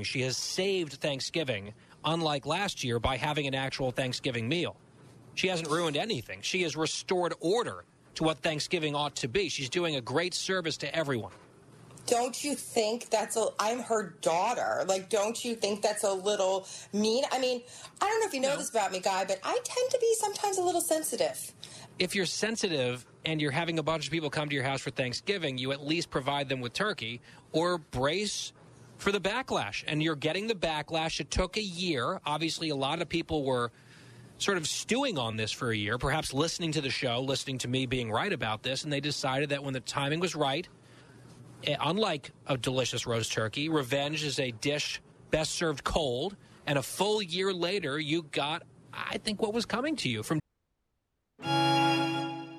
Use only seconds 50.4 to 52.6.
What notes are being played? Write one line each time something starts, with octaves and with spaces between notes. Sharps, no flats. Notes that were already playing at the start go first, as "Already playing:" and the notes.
C#3 E3 G#5 F6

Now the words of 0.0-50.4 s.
She has saved Thanksgiving, unlike last year, by having an actual Thanksgiving meal. She hasn't ruined anything. She has restored order to what Thanksgiving ought to be. She's doing a great service to everyone. Don't you think that's a? I'm her daughter. Like, don't you think that's a little mean? I mean, I don't know if you know this about me, guy, but I tend to be sometimes a little sensitive. If you're sensitive and you're having a bunch of people come to your house for Thanksgiving, you at least provide them with turkey or brace for the backlash. And you're getting the backlash. It took a year. Obviously, a lot of people were sort of stewing on this for a year, perhaps listening to the show, listening to me being right about this, and they decided that when the timing was right, Eh, unlike a delicious roast turkey, revenge is a dish best served cold. And a full year later, you got, I think, what was coming to you from